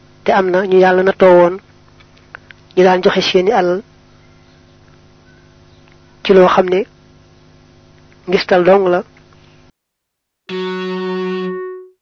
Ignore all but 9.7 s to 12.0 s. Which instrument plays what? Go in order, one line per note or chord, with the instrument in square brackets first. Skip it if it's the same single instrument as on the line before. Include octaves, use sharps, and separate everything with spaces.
[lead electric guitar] F#3 [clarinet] F#4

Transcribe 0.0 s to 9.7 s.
te am na ñu yàlla na toowoon ñu daan joxe seeni alal ci loo xam ne ngistal dong la